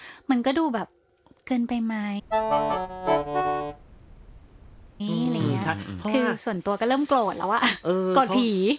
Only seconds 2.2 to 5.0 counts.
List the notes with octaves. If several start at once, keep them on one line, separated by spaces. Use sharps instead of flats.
A3 E5 A5
D3 A4 D5
F#3 A4 D5
F#3
D3 E4 A4
D3
F#4
D3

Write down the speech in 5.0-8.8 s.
อะไรเงี้ยใช่เพราะคือว่าส่วนตัวก็เริ่มโกรธแล้วอะเออโกรธผี